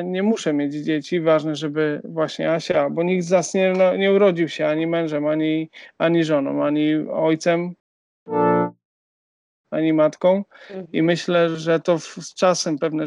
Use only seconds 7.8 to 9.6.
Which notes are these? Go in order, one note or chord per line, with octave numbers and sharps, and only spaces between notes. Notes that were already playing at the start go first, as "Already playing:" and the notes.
A#2 F3 A#3 D4 A4